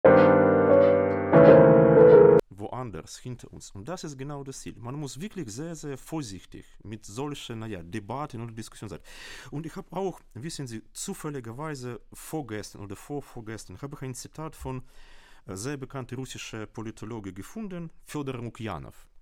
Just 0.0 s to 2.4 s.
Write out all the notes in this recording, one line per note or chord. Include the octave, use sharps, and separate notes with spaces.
G2 D#3 G3 B3 D4 A#4 C5
B4 C#5
D#2 C#3 E3 A3 C#4 B4 C#5
A#4 C5
A4 B4
G#4 A#4